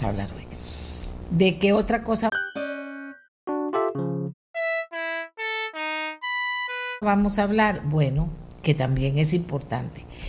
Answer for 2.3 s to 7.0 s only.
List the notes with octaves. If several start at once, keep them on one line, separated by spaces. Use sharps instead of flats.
G4 F#6 G6
C#4 D5 D#5
D4 F#4
F4 G4 A4 E5
C#3 F3
E5
E4
A4
D#4
B5
B4